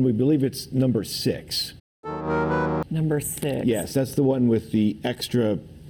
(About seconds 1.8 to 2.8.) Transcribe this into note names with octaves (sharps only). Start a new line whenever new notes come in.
D#2 D#3 F#3 A4
A#4
B4